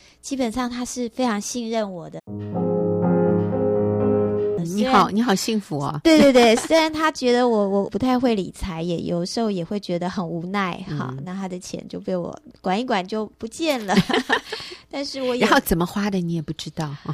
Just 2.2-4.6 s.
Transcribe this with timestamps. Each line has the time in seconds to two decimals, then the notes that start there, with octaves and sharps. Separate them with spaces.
2.27 G#2
2.52 F3 C4 G#4
2.77 G#2
3.02 F3 C4 G#4
3.26 G#2
3.50 G#3 C4
3.75 G#2
4.00 G#3 C4
4.25 G#3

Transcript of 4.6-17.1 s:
你好，你好幸福啊！对对对，虽然他觉得我我不太会理财，也有时候也会觉得很无奈。好，那他的钱就被我管一管就不见了。但是我然后怎么花的你也不知道。